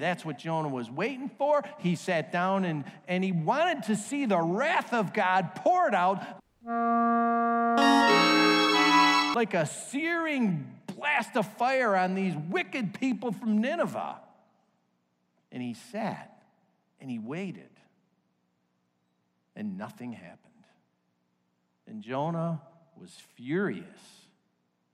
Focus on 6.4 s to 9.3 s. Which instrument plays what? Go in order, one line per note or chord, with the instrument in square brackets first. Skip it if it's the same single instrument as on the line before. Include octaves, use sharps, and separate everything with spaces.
[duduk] A#3
[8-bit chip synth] C#4 A#5
[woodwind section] F3 D#4 G#4 [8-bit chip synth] C#6 E6
[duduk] D4 [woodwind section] F#5 G#5 B5